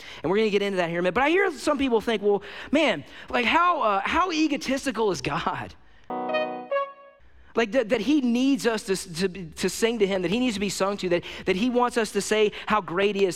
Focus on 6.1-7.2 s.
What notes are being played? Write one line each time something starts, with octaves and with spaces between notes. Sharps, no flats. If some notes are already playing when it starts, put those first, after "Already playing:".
Already playing: D#3 F#3 B3
D#5
C#5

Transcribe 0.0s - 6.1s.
And we're going to get into that here in a minute. But I hear some people think, well, man, like how, uh, how egotistical is God?